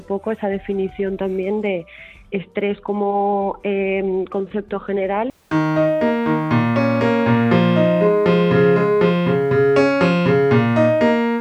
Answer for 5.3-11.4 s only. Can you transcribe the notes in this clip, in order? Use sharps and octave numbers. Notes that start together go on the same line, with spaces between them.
D#3
D#4
A#3
D#3
A#2
C#4
A#3
A#2
F3
D#4
G#3
F3
C#3
G#3
F3
C#3
C#3
C#4
F3
C#3
A#2
D#4
A#3